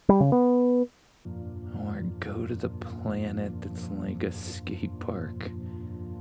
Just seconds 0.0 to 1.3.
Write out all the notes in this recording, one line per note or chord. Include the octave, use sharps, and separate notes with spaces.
G3
C#3
B3